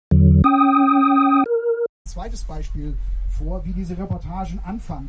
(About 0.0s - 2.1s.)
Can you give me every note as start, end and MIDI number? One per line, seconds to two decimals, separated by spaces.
0.11 0.42 40
0.11 0.42 50
0.11 0.42 54
0.44 1.44 61
0.44 1.44 79
0.44 1.44 87
1.46 1.86 70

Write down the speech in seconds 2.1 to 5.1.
zweites Beispiel vor, wie diese Reportagen anfangen.